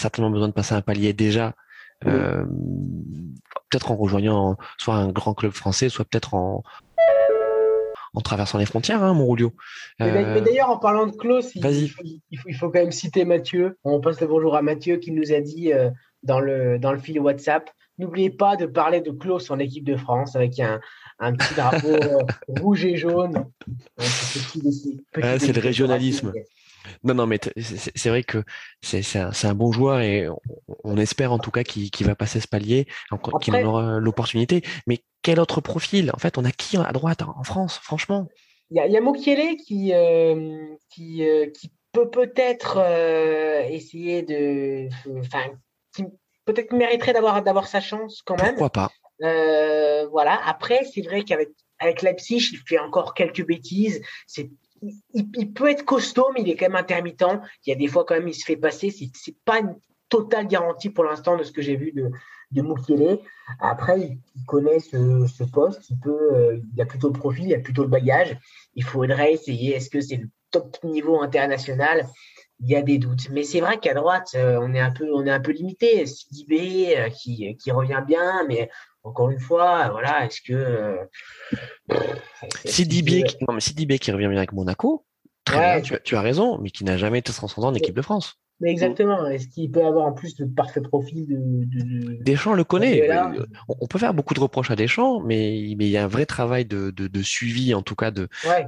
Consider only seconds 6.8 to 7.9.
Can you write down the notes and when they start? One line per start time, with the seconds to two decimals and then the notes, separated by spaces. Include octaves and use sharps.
6.98 E5
7.08 C#5
7.19 C#5
7.29 A4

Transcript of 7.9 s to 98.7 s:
en, traversant les frontières, hein, Monroulio. Mais, euh, d'ailleurs, en parlant de Klaus, il, il, faut, il, faut, quand même citer Mathieu. On passe le bonjour à Mathieu qui nous a dit euh, dans, le, dans le fil WhatsApp N'oubliez pas de parler de Klaus en équipe de France avec un, un petit drapeau rouge et jaune. c'est le régionalisme. Non, non, mais c'est vrai que c'est un, un, bon joueur et on, espère en tout cas qu'il va passer ce palier, qu'il en aura l'opportunité. Mais quel autre profil? En fait, on a qui à droite en France, franchement? Il y a, y a Mokiele qui, euh, qui, euh, qui peut peut-être euh, essayer de. Enfin, qui peut-être mériterait d'avoir d'avoir sa chance quand même. Pourquoi pas? Euh, voilà. Après, c'est vrai qu'avec avec Leipzig, il fait encore quelques bêtises. C'est il, peut être costaud, mais il est quand même intermittent. Il y a des fois quand même, il se fait passer. C'est pas une totale garantie pour l'instant de ce que j'ai vu de de Mukiele. Après, il, il connaît ce, ce poste. Il peut, euh, il a plutôt le profil, il a plutôt le bagage. Il faudrait essayer. Est-ce que c'est le top niveau international? Il y a des doutes. Mais c'est vrai qu'à droite, euh, on est un peu, on est un peu limité. Sidibé euh, qui, qui revient bien, mais encore une fois, voilà, est-ce que euh, Sidibé, qui... non mais Sidibé qui revient bien avec Monaco, très Ouais. bien, tu, as- tu as raison, mais qui n'a jamais été transcendant en équipe de France. Mais exactement. Est-ce qu'il peut avoir en plus le parfait profil de, de, de- Deschamps le connaît. Euh, On peut faire beaucoup de reproches à Deschamps, mais mais il y a un vrai travail de, de, de suivi, en tout cas de ouais.